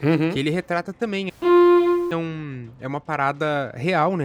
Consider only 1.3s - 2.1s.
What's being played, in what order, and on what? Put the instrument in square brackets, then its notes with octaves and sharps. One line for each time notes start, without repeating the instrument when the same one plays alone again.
[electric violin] F4